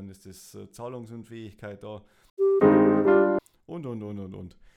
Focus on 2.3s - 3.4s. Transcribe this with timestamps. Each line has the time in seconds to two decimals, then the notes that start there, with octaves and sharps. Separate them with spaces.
2.39 G4
2.61 G2 D#3 G#3 C4 D#4 G#4
2.72 G4
2.83 G4
2.94 G#4
3.05 G3 D4 F4 G4